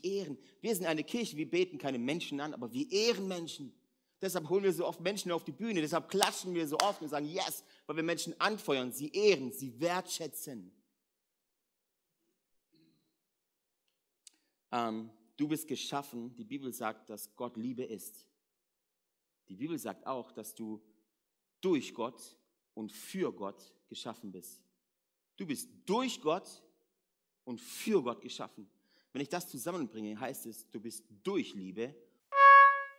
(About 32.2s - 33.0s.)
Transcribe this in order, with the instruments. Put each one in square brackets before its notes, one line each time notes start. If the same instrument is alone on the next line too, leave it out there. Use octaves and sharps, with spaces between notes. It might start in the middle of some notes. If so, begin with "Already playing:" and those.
[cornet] C#5